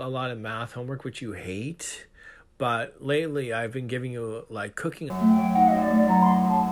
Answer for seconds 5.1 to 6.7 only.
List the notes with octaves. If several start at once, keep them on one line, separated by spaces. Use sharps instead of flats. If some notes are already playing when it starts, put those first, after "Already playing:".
Already playing: F#2
A3
G5
F#3
D#4 F#5
D#5
F#2
D5
A3
D5
F#3 A#5
D#4 C6
F#2 A5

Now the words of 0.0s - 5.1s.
a lot of math homework, which you hate. But lately, I've been giving you like cooking